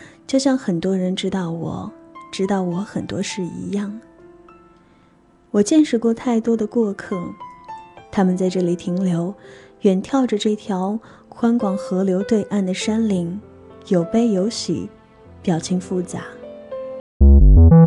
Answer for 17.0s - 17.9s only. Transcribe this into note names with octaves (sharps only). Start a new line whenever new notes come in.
C#2
G1
E2
E3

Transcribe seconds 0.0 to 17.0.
就像很多人知道我，知道我很多事一样。我见识过太多的过客，他们在这里停留，远眺着这条宽广河流对岸的山岭，有悲有喜，表情复杂。